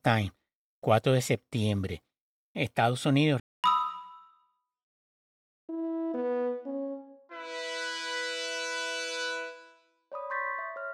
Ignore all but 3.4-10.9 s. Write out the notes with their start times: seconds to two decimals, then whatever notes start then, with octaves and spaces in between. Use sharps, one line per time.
3.64 B5 D#6 E6
5.69 E4
6.14 B3
6.66 C#4
7.31 E4 B4
10.12 C#5 D5 B5 D#6
10.30 C6 C#6 G6 A6 B6
10.59 E5
10.76 C#5 F6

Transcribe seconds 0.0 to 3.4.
Times, 4 de septiembre. Estados Unidos